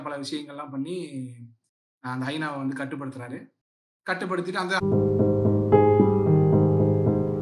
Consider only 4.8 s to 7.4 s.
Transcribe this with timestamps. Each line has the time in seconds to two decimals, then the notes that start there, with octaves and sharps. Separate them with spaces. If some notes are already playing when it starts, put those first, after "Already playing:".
Already playing: G#2 D#3 G3
4.92 G#2
5.19 G#2
5.45 G#2
5.72 G#2 G#4
5.99 G3
6.26 D#3
6.53 G#2
6.80 G#2
7.06 G#2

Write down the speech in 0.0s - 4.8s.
பல விஷயங்கள்லாம் பண்ணி அந்த ஹைனாவை வந்து கட்டுப்படுத்துறாரு. கட்டுப்படுத்திட்டு அந்த